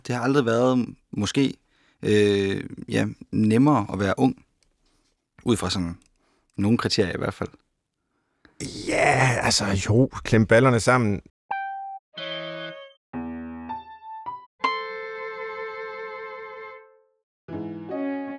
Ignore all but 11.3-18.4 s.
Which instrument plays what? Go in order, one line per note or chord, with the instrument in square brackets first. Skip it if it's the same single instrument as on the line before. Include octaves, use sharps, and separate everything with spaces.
[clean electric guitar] G5
[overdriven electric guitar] E3 [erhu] C#5 [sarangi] D#5 [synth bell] G7
[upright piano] E2
A5
B5
[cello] A4 C5 [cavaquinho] C6
[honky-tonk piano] G#2 E3
[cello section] C#4 [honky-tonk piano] F#4 D#5